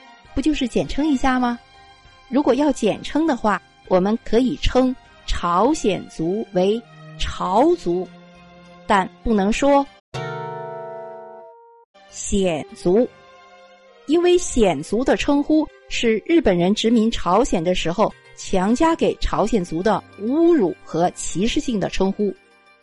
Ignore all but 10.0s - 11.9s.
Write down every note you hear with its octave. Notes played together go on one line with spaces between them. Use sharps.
C3 D#3 A3 F#4 A4 A#4 E5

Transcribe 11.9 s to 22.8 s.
鲜族，因为鲜族的称呼是日本人殖民朝鲜的时候。强加给朝鲜族的侮辱和歧视性的称呼，